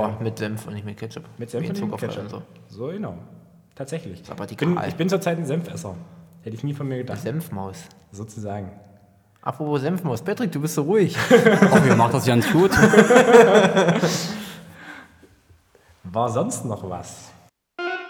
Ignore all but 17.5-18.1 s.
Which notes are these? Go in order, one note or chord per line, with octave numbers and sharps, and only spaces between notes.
F4
F#4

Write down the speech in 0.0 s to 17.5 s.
Aber mit Senf und nicht mit Ketchup. mit Senf und Zuckerfrei Ketchup. und so. So, genau. Tatsächlich. aber ich, bin, ich bin zurzeit ein Senfesser. Hätte ich nie von mir gedacht. Senfmaus. Sozusagen. Apropos Senfmaus. Patrick, du bist so ruhig. Oh, ihr macht das ganz gut. War sonst noch was?